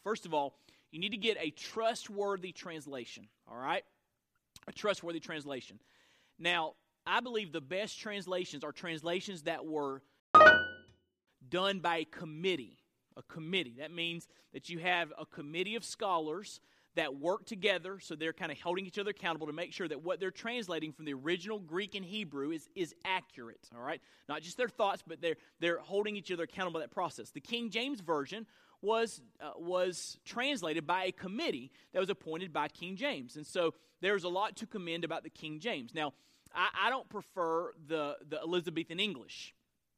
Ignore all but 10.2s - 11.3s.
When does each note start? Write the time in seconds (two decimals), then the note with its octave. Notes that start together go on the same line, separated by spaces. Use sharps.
10.35 D#6
10.40 D#5
10.46 F#6